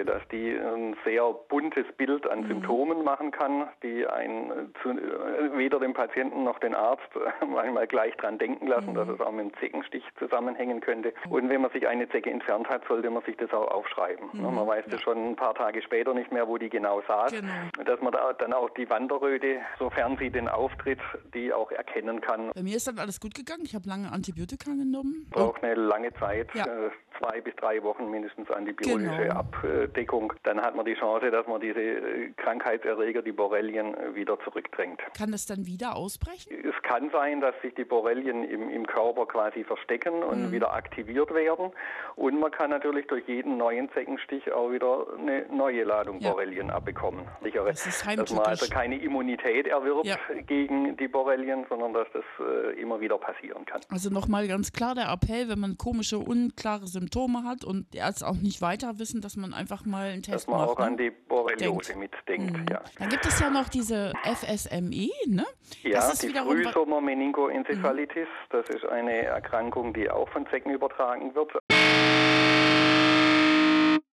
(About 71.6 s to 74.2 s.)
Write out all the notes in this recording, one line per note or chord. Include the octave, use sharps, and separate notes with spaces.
D#4 A4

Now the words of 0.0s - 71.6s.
dass die ein sehr buntes Bild an Symptomen machen kann, die ein, äh, zu, äh, weder den Patienten noch den Arzt äh, manchmal gleich dran denken lassen, Mhm. dass es auch mit dem Zeckenstich zusammenhängen könnte. Und wenn man sich eine Zecke entfernt hat, sollte man sich das auch aufschreiben. Ne, Man weiß das schon ein paar Tage später nicht mehr, wo die genau saß. Mhm. Genau. Dass man da dann auch die Wanderröte, sofern sie denn auftritt, die auch erkennen kann. Bei mir ist dann alles gut gegangen. Ich habe lange Antibiotika genommen. Braucht eine lange Zeit, Ja. Zwei bis drei Wochen mindestens antibiotische Genau. Abdeckung. Dann hat man die Chance, dass man diese äh, Krankheitserreger, die Borrelien, äh, wieder zurückdrängt. kann das dann wieder ausbrechen? Es kann sein, dass sich die Borrelien im, im Körper quasi verstecken und Mhm. wieder aktiviert werden. Und man kann natürlich durch jeden neuen Zeckenstich auch wieder eine neue Ladung Ja. Borrelien abbekommen. Sichere, Das ist dass man also keine Immunität erwirbt Ja. gegen die Borrelien, sondern dass das äh, immer wieder passieren kann. Also nochmal ganz klar der Appell, wenn man komische, unklare Symptome hat und die Ärzte auch nicht weiter wissen, dass man einfach mal einen Dass Test man macht. auch an ne? die Borreliose Denkt. mitdenkt. Ja. Dann gibt es ja noch diese FSME, ne? Ja, das ist die Frühsommer-Meningoenzephalitis, das ist eine Erkrankung, die auch von Zecken übertragen wird.